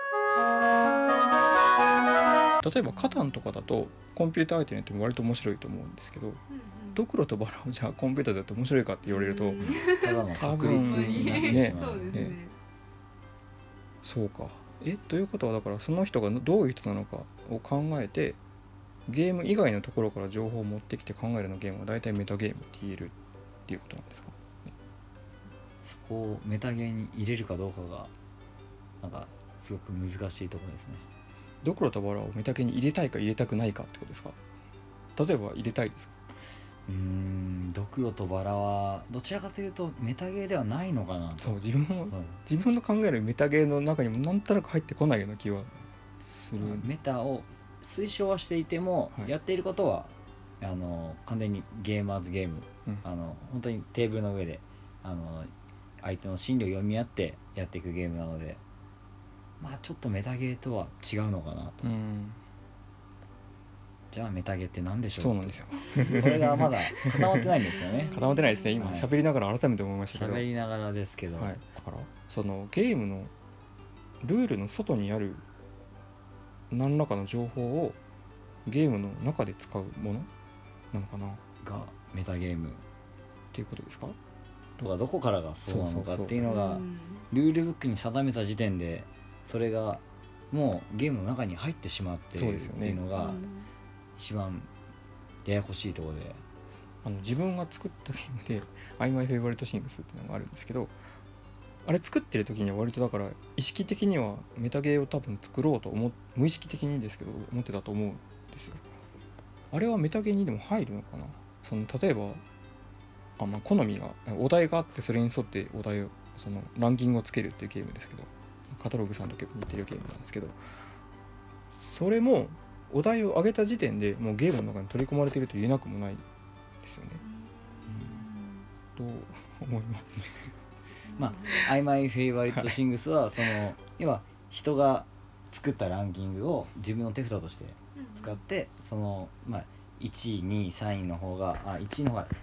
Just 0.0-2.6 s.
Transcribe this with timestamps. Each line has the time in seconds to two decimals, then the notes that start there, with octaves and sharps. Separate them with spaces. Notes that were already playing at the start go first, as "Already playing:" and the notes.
Already playing: C#5
0.12 G#4
0.36 A#3
0.60 A#3
0.83 C#4
1.08 B3 D#5
1.31 D#4 C#5
1.54 F#4 B4
1.78 B3 G#5
1.96 F#5
2.03 B3 D#5
2.14 E5
2.26 D#4
2.33 D#5